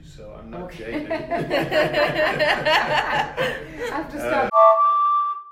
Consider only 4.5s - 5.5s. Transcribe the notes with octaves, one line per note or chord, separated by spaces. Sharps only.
E5 A5 C#6 D6
D6